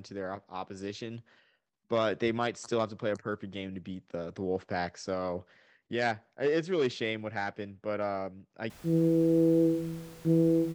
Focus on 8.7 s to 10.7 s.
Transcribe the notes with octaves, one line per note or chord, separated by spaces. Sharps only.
E3
E3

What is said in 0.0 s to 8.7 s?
to their opposition, but they might still have to play a perfect game to beat the the Wolfpack. So yeah, it's really a shame what happened, but um, I